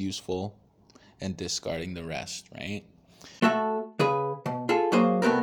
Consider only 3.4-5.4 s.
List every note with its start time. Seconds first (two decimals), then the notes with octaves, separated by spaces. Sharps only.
3.42 A3 F#4 A4 E5
3.99 C#3 G#4 B4
4.46 B2
4.69 F4 G#4 A4
4.92 F#3 A#3 F#4 G#4 C5 F5
5.22 C2 A3 B3 C4 A#4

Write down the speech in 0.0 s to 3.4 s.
useful and discarding the rest, right?